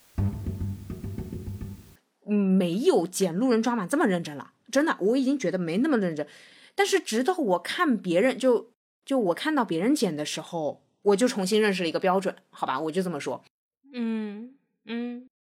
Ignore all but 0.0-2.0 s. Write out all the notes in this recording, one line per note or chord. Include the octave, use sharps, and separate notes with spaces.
G2
A2
F#2
G2
F#2
G2
F#2
F#2
G2
G2